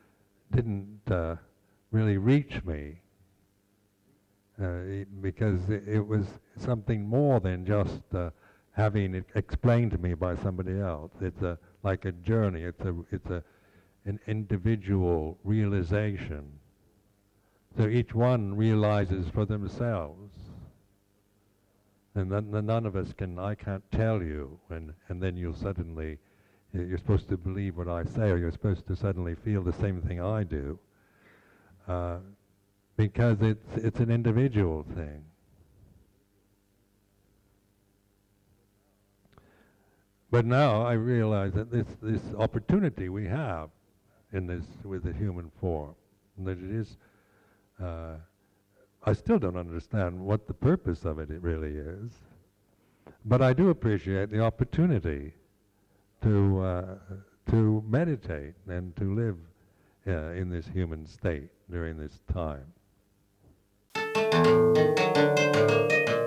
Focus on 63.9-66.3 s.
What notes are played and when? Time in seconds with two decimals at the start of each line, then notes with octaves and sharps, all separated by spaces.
63.95 A4
64.15 A3
64.32 E2
64.44 A2
64.75 D#3
64.97 F#3
65.15 D3
65.37 C5
65.53 A2
65.68 A#3
65.90 D#5
66.07 A#2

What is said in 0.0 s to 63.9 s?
didn't uh, really reach me uh, because it, it, was something more than just uh, having it explained to me by somebody else. It's a like a journey. It's a it's a an individual realization. So each one realizes for themselves. And then, none of us can, I can't tell you, and, and then you'll suddenly, you're supposed to believe what I say, or you're supposed to suddenly feel the same thing I do, uh, because it's, it's an individual thing. But now I realize that this, this opportunity we have in this with the human form. That it is, uh, I still don't understand what the purpose of it, really is. But I do appreciate the opportunity to uh, to meditate and to live uh, in this human state during this time,